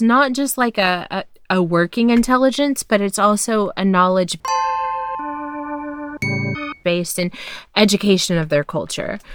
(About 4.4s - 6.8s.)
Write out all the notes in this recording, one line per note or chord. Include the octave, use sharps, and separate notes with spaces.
C5 A5 C6
D4
A2 C#3 G3 C#7
D4 D#6